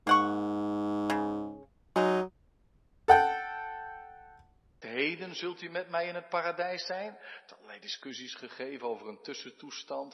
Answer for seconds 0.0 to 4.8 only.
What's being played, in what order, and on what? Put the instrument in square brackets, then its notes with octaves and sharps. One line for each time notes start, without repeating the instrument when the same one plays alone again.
[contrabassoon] G#2 [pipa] A#3 F#5 C#6
[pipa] C#3
[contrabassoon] F#3 [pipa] G#3 D#4
[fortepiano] A4 F#5 G5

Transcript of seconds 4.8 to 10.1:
heden zult u met mij in het paradijs zijn. Er allerlei discussies gegeven over een tussentoestand